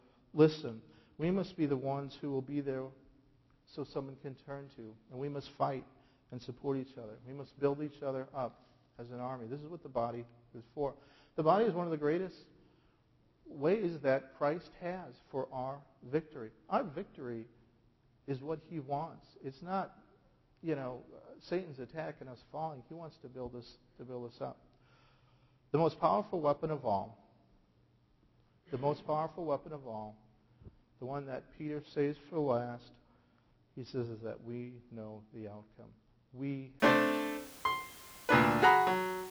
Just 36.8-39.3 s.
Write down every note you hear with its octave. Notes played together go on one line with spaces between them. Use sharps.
A3 C4 D4 C5 D5 A5
C6
D2 A#2 D4 B4
F#4 G#4 F#5 A#5 B5
F#3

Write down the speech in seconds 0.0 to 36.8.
listen. We must be the ones who will be there so someone can turn to. And we must fight and support each other. We must build each other up as an army. This is what the body is for. The body is one of the greatest ways that Christ has for our victory. Our victory is what he wants. It's not, you know, Satan's attack and us falling. He wants to build us to build us up. The most powerful weapon of all, the most powerful weapon of all, the one that Peter saves for last, he says is that we know the outcome. We